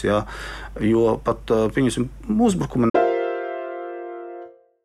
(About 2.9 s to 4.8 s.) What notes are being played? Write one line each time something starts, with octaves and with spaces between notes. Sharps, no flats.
F4 G4 A#4 C5 E5 F5